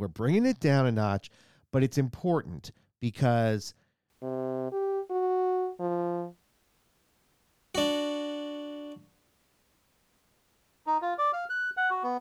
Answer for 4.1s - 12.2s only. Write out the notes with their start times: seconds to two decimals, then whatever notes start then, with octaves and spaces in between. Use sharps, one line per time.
4.22 C3
4.72 G4
5.11 F#4
5.80 F3
7.75 D4 F#4
10.87 D#4
11.02 F4
11.18 D5
11.33 F5
11.50 F#6
11.77 F#5
11.90 F#4
12.03 B3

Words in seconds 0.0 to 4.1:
We're bringing it down a notch, but it's important because